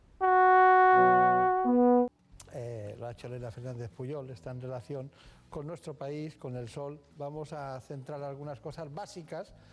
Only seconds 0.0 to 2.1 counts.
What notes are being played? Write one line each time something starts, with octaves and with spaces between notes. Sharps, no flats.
F#4
B2 F#3
B3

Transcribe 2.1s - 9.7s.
eh, lo ha hecho Elena Fernández Puyol, está en relación con nuestro país, con el sol. Vamos a centrar algunas cosas básicas